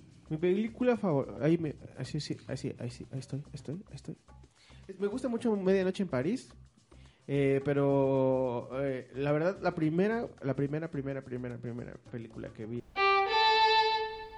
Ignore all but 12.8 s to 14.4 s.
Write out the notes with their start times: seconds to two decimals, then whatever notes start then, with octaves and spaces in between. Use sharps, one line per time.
12.97 G4
13.28 A4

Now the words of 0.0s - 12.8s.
Mi película favorita. Ahí me. Así, sí, así, ahí sí, ahí estoy, estoy, estoy. Es- Me gusta mucho Medianoche en París. eh, pero eh, la verdad, la primera, la primera, primera, primera, primera película que vi